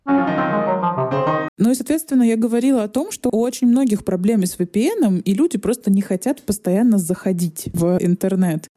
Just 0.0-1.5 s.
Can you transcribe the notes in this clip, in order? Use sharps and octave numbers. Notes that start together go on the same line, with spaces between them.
F#3 C#4 F#4
F3 F4
D#3 D#4
D#3 C4 D#4
G#3
F#3
F3
C3
C#3 C4 C5
D#3 D#4 D#5